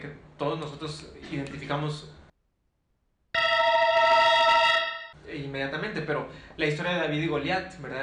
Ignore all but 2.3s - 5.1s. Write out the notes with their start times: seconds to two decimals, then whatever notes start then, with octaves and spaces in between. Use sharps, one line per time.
3.35 E5 A#5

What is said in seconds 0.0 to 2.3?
que todos nosotros identificamos